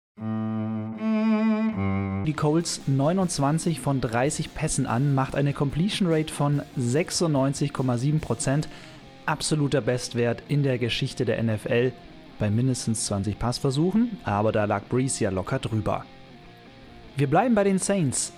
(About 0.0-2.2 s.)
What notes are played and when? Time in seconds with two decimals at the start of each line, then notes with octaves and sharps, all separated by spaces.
0.19 A2
0.96 A3
1.73 G2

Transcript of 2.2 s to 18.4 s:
die Colts 29 von 30 Pässen an, macht eine Completion Rate von 96,7%, absoluter Bestwert in der Geschichte der NFL bei mindestens 20 Passversuchen, aber da lag Breeze ja locker drüber. Wir bleiben bei den Saints.